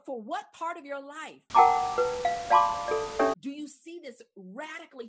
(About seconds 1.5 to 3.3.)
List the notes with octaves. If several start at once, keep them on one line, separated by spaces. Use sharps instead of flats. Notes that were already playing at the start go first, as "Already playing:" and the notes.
A#4 F#5 G5 A5 A#5 D6
B4
F5
D5 F5 A5 B5 C6 D6
A4 D5
C#4 D4 G4 A4 C#5 E5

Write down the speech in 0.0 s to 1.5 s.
for what part of your life